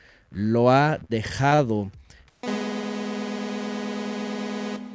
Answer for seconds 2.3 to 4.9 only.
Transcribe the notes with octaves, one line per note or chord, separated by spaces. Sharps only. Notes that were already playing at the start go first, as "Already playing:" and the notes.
G#3 B3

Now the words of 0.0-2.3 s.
lo ha dejado,